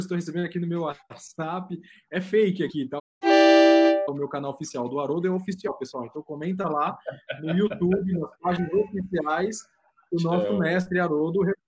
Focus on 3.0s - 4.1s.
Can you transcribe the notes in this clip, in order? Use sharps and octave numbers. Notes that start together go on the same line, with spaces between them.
E4 G4 D5